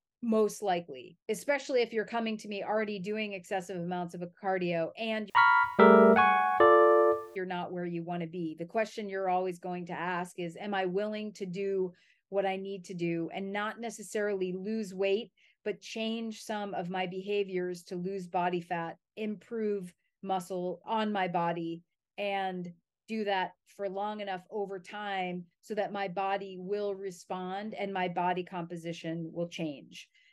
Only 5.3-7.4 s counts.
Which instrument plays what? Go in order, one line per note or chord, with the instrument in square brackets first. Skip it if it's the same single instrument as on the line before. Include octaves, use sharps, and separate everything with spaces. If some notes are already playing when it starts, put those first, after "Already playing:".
[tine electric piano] A#5 B5 C#6 F6 B6
G3 A3 G4 G#4 A#4 E5
F#5 G#5 C#6
F4 A4 D5